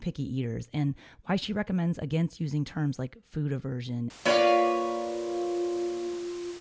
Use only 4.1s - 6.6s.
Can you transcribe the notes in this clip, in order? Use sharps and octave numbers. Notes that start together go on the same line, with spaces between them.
A#3 F4 B4 C#5 D5 F5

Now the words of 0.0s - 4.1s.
picky eaters? And why she recommends against using terms like food aversion